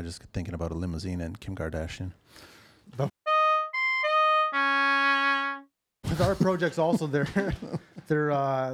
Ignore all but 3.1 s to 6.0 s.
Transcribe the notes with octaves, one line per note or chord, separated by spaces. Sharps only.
D#5
C6
D#5
C#4